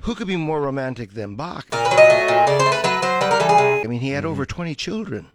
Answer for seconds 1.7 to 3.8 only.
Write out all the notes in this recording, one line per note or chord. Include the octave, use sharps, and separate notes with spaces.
A#2 A#4
B4
F#3
D#5
A3
A#2
C#3 D5
C5
A3
B4
F#3 B4
F#3 C5
G3 B4
A#4
E3 A4
G#4
C3